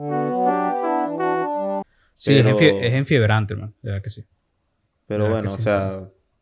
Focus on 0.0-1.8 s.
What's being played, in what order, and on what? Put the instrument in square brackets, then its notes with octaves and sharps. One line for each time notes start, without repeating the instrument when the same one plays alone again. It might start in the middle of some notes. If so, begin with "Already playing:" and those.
Already playing: [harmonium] D3
[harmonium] B3 [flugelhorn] F#4
[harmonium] F#3
[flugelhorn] D4 [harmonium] G4
[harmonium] B3
[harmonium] D4 [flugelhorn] E4
[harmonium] E3
[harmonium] D4 [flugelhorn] F#4
[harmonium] D4
G3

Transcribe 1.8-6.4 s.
Sí, es, enfie- es enfiebrante, hermano. De verdad que sí. Pero bueno, o sea,